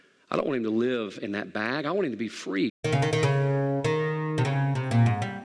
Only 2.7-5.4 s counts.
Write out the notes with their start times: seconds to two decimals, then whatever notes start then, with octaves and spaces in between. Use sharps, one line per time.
2.84 D#3
2.93 C#3
3.02 D#3
3.13 D#3
3.23 C#3
3.84 D#3
4.38 C3
4.45 C#3
4.75 C3
4.91 A#2
5.06 G#2
5.22 G3